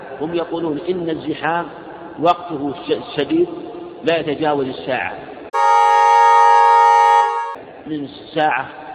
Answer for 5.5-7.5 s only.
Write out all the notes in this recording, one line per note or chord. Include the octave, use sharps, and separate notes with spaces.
G#4 A#4 C#5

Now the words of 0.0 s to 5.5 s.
هم يقولون إن الزحام وقته الشديد لا يتجاوز الساعة